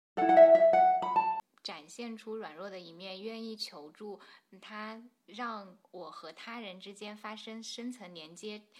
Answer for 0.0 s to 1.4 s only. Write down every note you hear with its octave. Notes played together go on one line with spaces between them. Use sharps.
E4 A4 F#5
F#5
E5
E5
F#5
B5
A5